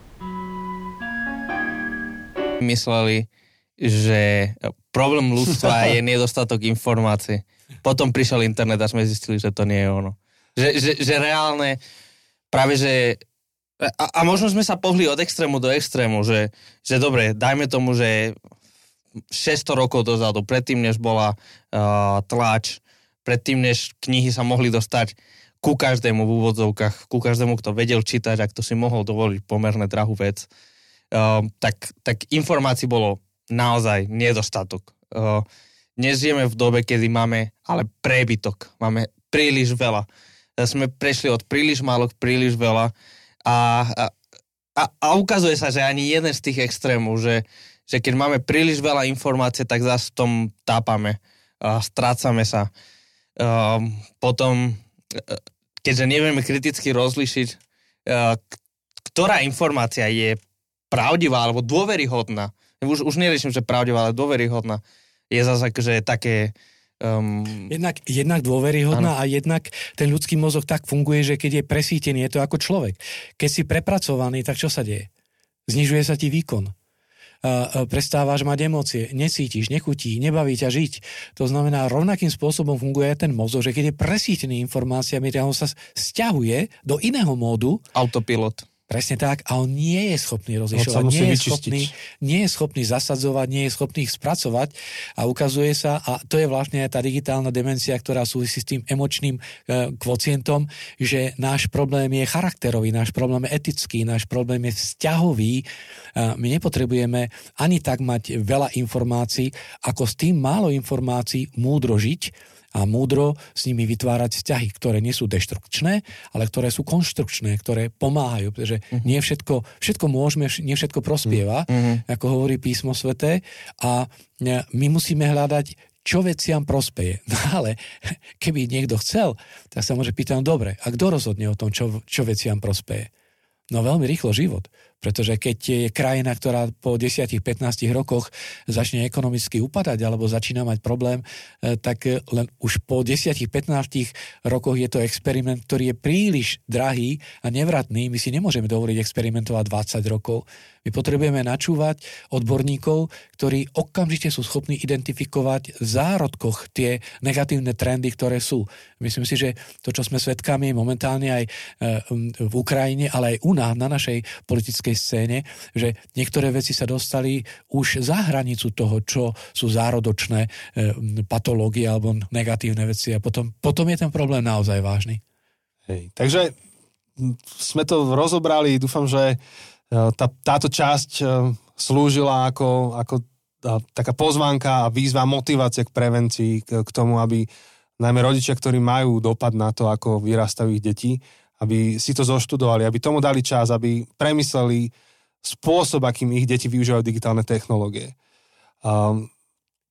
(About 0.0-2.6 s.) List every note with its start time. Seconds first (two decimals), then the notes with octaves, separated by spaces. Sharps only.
0.21 F#3 B5
1.00 A#3 F5 G#6
1.26 C#4
1.49 G3 A#3 D#4 F4 G5
2.36 D4 E4 F#4 G4 C#5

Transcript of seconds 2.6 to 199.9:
mysleli, že problém ľudstva je nedostatok informácií. Potom prišiel internet a sme zistili, že to nie je ono. Že, že, že reálne, práve že a, a možno sme sa pohli od extrému do extrému, že, že dobre, dajme tomu, že 600 rokov dozadu, predtým, než bola uh, tlač, predtým, než knihy sa mohli dostať ku každému v úvodzovkách, ku každému, kto vedel čítať, ak to si mohol dovoliť pomerne drahú vec, uh, tak, tak informácií bolo naozaj nedostatok. Uh, dnes žijeme v dobe, kedy máme ale prebytok, máme príliš veľa. Uh, Sme prešli od príliš málo k príliš veľa a, a, a, ukazuje sa, že ani jeden z tých extrémov, že, že keď máme príliš veľa informácií, tak zase v tom tápame, a strácame sa. Um, potom, uh, keďže nevieme kriticky rozlišiť, uh, k- ktorá informácia je pravdivá alebo dôveryhodná, už, už neriešim, že pravdivá, ale dôveryhodná, je zase akože také... Um, Jednak, jednak dôveryhodná a jednak ten ľudský mozog tak funguje, že keď je presítený, je to ako človek. Keď si prepracovaný, tak čo sa deje? Znižuje sa ti výkon. A prestávaš mať emócie, necítiš, nechutí, nebaví ťa žiť. To znamená, rovnakým spôsobom funguje aj ten mozog, že keď je presítený informáciami, on sa stiahuje do iného módu, autopilot. Presne tak. A on nie je schopný rozlišovať, nie, je schopný, nie je schopný zasadzovať, nie je schopný ich spracovať a ukazuje sa, a to je vlastne aj tá digitálna demencia, ktorá súvisí s tým emočným e, kvocientom, že náš problém je charakterový, náš problém je etický, náš problém je vzťahový. E, my nepotrebujeme ani tak mať veľa informácií, ako s tým málo informácií múdro žiť a múdro s nimi vytvárať vzťahy, ktoré nie sú deštrukčné, ale ktoré sú konštrukčné, ktoré pomáhajú, pretože uh-huh. nie všetko, všetko môžeme, nie všetko prospieva, uh-huh. ako hovorí písmo sveté a e, my musíme hľadať čo veciam prospeje. No ale keby niekto chcel, tak sa môže pýtať, no dobre, a kto rozhodne o tom, čo, čo veciam prospeje? No veľmi rýchlo život. Pretože keď je krajina, ktorá po 10-15 rokoch začne ekonomicky upadať alebo začína mať problém, e, tak len už po 10-15 rokoch je to experiment, ktorý je príliš drahý a nevratný. My si nemôžeme dovoliť experimentovať 20 rokov. My potrebujeme načúvať odborníkov, ktorí okamžite sú schopní identifikovať v zárodkoch tie negatívne trendy, ktoré sú. Myslím si, že to, čo sme svedkami momentálne aj e, v Ukrajine, ale aj u nás, na našej politickej scéne, že niektoré veci sa dostali už za hranicu toho, čo sú zárodočné e, patológie alebo negatívne veci a potom, potom je ten problém naozaj vážny. Hej, takže sme to rozobrali, dúfam, že e, tá, táto časť e, slúžila ako, ako taká pozvánka a výzva, motivácia k prevencii, k, k tomu, aby najmä rodičia, ktorí majú dopad na to, ako vyrastajú ich deti, aby si to zoštudovali, aby tomu dali čas, aby premysleli spôsob, akým ich deti využívajú digitálne technológie. Um,